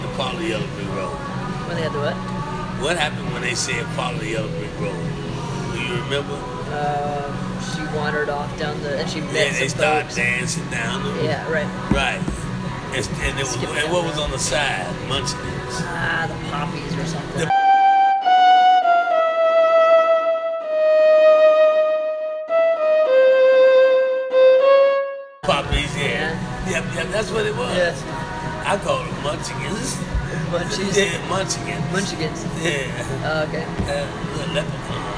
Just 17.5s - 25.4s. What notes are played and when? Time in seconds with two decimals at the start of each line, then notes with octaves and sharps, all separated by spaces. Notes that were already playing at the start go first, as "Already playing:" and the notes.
Already playing: G5
18.23 F#5
18.84 F5
19.14 E5
20.67 D#5
22.50 E5
22.79 D#5
23.09 C5
24.32 C5
24.62 C#5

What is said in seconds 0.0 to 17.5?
to follow the yellow brick road? When they had the what? What happened when they said follow the yellow brick road? Do you remember? Um, she wandered off down the, and she met Yeah, they started folks. dancing down the Yeah, right. Right. And, and, it was, and what was on the side? Munchkins. Ah, the poppies or something. The